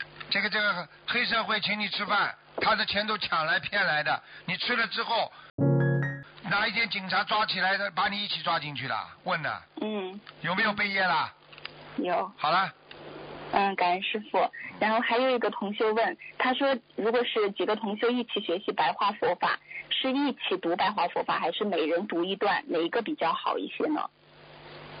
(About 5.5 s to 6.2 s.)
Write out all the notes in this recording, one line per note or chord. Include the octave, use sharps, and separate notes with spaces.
C#3 F3 A#3 C#4
G#6
A#6